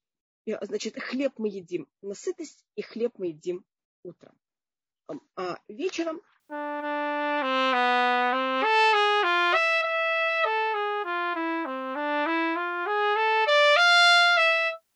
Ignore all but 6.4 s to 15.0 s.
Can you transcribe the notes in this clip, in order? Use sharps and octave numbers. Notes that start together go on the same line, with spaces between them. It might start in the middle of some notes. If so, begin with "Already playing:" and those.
D4
D4
C4
B3
C4
A4
G#4
F4
E5
E5
A4
G#4
F4
E4
C4
D4
E4
F4
G#4
A4
D5
F5
E5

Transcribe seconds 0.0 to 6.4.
Значит, хлеб мы едим на сытость, и хлеб мы едим утром. А вечером